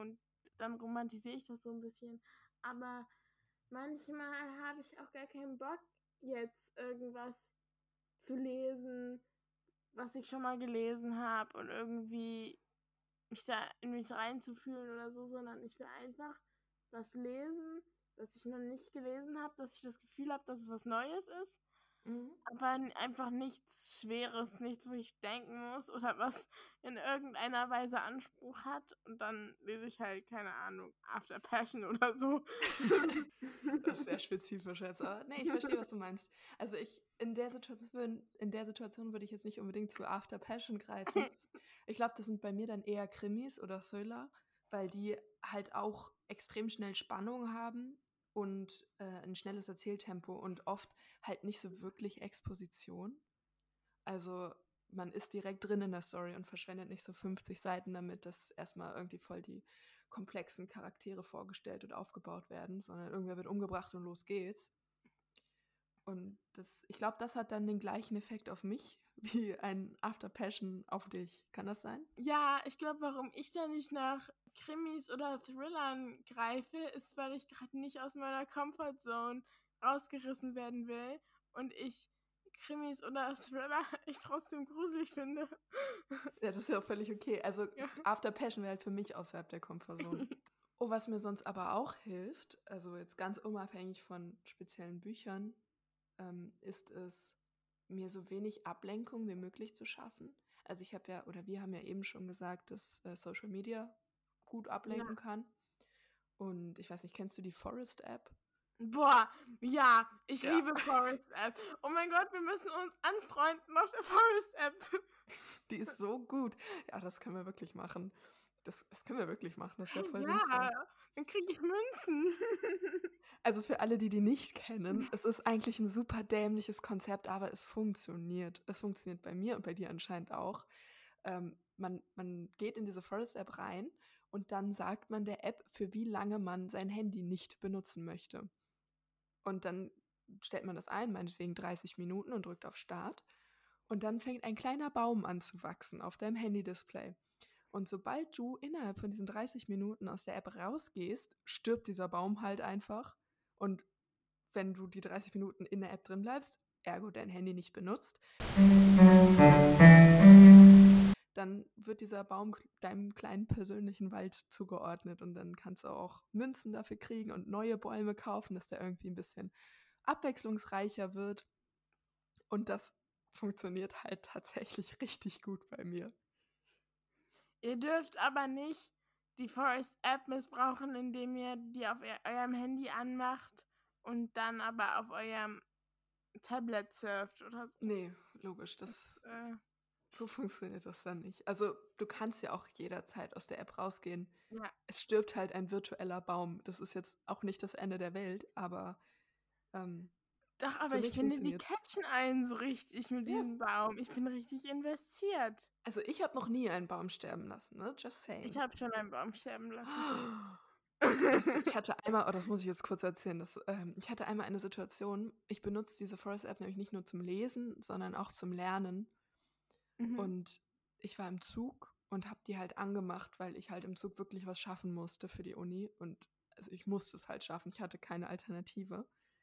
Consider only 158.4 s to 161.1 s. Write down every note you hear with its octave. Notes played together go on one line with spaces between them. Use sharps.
G3
F#3
D3
E3
G3